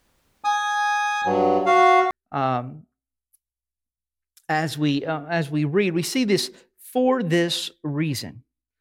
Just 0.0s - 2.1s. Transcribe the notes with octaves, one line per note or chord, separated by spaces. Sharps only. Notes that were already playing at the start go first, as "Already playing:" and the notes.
G#5 D#6
G2 F#3
F#4 F5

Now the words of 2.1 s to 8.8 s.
um, as we uh, as we read, we see this for this reason.